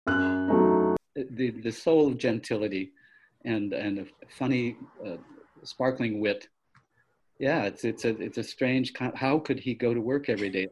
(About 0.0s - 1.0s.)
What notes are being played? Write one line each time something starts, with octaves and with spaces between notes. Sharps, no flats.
F#2 F#6
F#3 A3 D#4